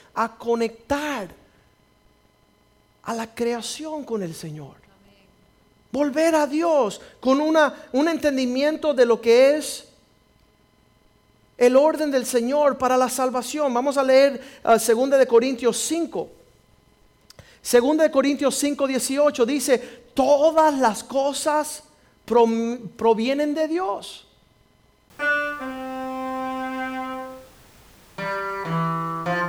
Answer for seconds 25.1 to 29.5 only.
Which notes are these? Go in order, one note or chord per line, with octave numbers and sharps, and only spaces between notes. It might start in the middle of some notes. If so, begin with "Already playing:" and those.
D4
C4
G3
E3
F3